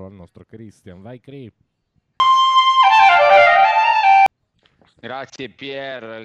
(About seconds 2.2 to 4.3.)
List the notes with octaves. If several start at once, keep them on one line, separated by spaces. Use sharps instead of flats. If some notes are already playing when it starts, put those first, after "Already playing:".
Already playing: C6
G5
A5
G5
F5
D5
G5
F5
D#5
G5
A5
A5
A#5
A5
G5